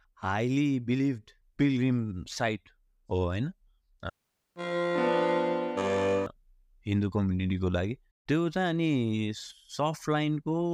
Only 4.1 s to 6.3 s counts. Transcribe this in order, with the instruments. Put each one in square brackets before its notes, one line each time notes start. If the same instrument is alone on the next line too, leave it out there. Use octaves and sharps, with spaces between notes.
[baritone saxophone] F3
[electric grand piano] B3 D4
[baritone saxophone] G2